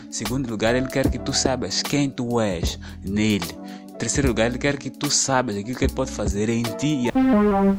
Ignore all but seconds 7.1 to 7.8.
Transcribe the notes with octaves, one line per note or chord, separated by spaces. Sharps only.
C4
G#3
G3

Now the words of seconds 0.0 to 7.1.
Segundo lugar, Ele quer que tu saibas quem tu és nele. Terceiro lugar, Ele quer que tu saibas aquilo que Ele pode fazer em ti e